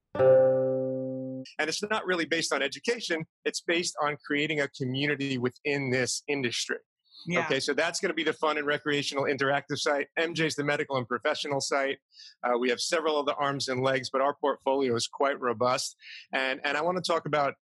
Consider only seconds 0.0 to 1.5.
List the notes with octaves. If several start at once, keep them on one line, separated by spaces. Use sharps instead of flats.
C3 D4